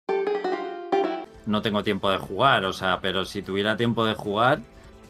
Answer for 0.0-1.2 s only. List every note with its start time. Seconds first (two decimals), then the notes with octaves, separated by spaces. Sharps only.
0.09 G4 A4
0.27 G#4
0.35 G4
0.44 F#4
0.52 F4 G4
0.92 F4 G4
1.04 E4 F#4